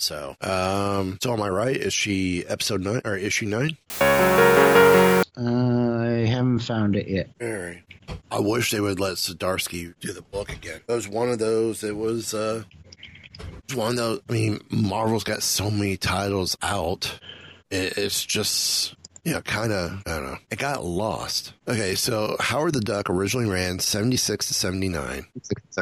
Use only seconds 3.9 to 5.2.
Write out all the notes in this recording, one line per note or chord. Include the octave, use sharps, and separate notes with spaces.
C#2 C#5
F#3
C#2 A#4
C#3
F#2 A#4
F#3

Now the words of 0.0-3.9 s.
So, um, so am I right? Is she episode nine or issue nine?